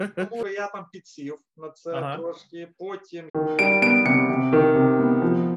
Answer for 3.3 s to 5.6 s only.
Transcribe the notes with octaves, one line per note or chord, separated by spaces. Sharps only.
D#3
G3 D7
B3 D7
C3 C#7
C3
D#3
C3
B3
F3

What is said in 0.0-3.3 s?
Тому я там підсів на це Ага. трошки. Потім